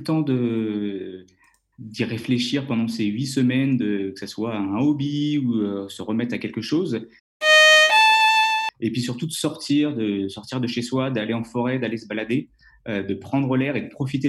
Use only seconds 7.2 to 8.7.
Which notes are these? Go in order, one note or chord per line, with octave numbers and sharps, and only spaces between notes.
D#5
A5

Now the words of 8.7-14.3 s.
et puis surtout de sortir, de sortir de chez soi, d'aller en forêt, d'aller se balader, euh, de prendre l'air et de profiter